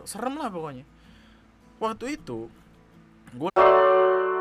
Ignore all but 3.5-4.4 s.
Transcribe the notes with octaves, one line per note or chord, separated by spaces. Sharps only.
F#3 A3 D5 C6